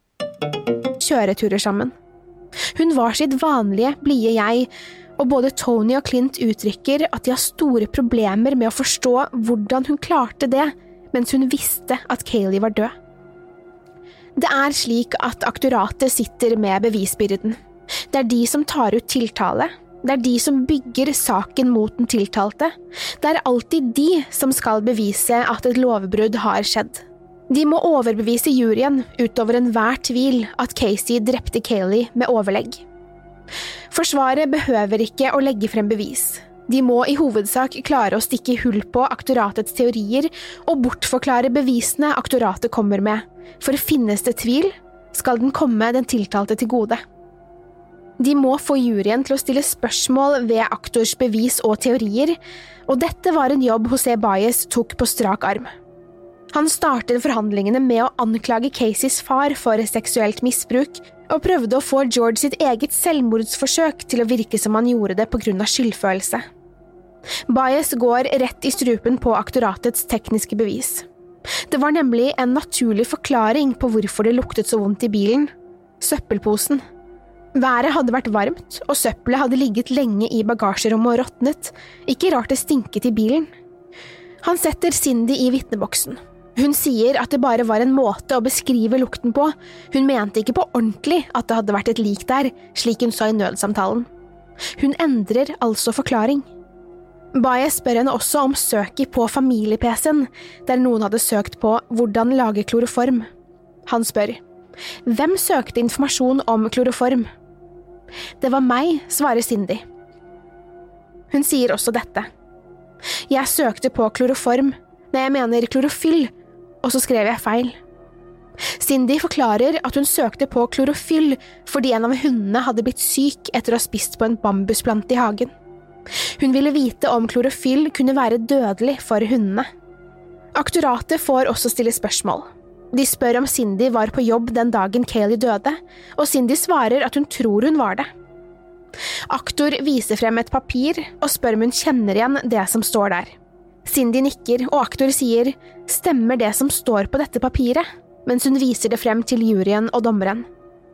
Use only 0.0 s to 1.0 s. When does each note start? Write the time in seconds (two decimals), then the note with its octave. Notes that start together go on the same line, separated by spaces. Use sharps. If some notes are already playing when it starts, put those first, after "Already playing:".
0.20 D5
0.42 D3
0.53 G#4
0.67 A#2
0.85 C4